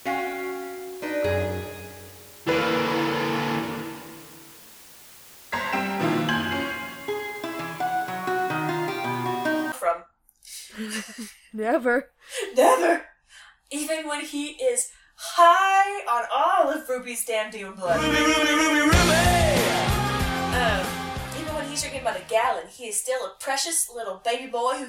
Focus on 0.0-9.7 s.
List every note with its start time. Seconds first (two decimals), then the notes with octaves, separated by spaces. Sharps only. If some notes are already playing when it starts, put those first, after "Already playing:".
0.05 C#4 F#4 F5 G5
1.02 D4 D#4 B4
1.24 F#2 G#4
2.47 D3 E3 A#3 B4
5.52 G1 C5 A#5 G#6 B6
5.73 G3 C4 G5 E7
6.00 B2 D#3 F3 A#3 E4 F4
6.28 F#1 G#5 C6 G6 G#6 F#7
6.51 C#4 C7
7.08 G#4
7.43 E4
7.59 E3
7.80 F#5
8.08 F#3
8.27 F#4
8.50 D#3
8.69 F4
8.88 G4
9.04 B2
9.26 F#4
9.45 D#4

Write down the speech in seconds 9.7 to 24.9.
from. Never. Never. Even when he is high on all of Ruby's damn demon blood. Um, even when he's drinking about a gallon, he is still a precious little baby boy who